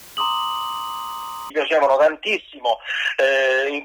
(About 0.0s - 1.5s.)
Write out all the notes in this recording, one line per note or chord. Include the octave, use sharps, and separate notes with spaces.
A#5 C6 D6 D#6 F#7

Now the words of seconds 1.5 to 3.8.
piacevano tantissimo eh, in